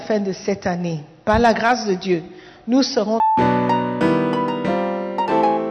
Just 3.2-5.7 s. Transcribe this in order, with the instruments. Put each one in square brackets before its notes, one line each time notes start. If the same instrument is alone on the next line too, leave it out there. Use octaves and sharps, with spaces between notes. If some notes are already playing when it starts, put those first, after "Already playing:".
Already playing: [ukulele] A5
[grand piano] B2 F#3 B3 D4
[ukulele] A#5
[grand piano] D#3 G3 B3 E4
[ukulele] B5
A#5
[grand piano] G3 C4 F4
[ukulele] A#5
[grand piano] E3 A3 C4 E4 G4 [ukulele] A5
[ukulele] G#5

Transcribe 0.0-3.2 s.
fin de cette année, par la grâce de Dieu, nous serons